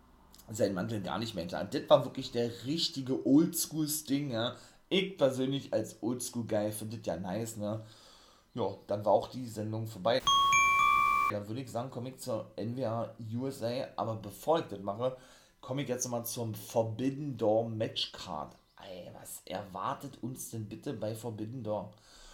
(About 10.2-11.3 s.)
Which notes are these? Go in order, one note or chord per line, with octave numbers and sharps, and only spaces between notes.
C#6
D7
D6